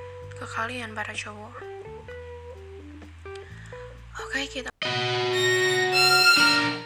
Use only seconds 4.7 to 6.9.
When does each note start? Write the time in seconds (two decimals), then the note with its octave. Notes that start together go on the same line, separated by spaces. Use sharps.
4.83 F#4 D#5
5.34 A#6
5.93 F6 E7
6.37 D4 A#4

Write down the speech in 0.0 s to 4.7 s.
ke kalian para cowok. Oke, kita